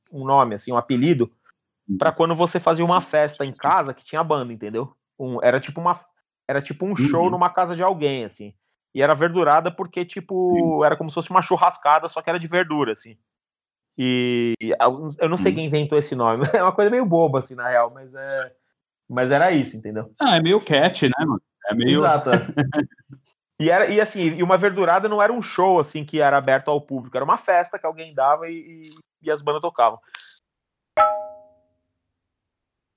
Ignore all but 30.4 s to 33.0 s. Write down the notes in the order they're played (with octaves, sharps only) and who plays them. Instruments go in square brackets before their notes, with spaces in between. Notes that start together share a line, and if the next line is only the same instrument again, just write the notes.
[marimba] D#5 G#5 E6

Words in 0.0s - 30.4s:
um nome assim, um apelido para quando você fazia uma festa em casa que tinha banda, entendeu? Um, era tipo uma era tipo um show uhum. numa casa de alguém assim. E era verdurada porque tipo Sim. era como se fosse uma churrascada, só que era de verdura assim. E eu não sei uhum. quem inventou esse nome. É uma coisa meio boba assim na real, mas é mas era isso, entendeu? Ah, é meio cat, né, mano? É meio Exato. É. E, era, e assim, e uma verdurada não era um show assim que era aberto ao público, era uma festa que alguém dava e, e as bandas tocavam.